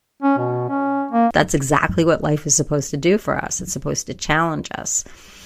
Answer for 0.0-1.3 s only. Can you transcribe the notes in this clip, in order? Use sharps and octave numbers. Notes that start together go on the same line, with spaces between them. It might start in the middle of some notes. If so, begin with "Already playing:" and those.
C#4
B2
C#4
A#3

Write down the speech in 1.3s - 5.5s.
That's exactly what life is supposed to do for us. It's supposed to challenge us.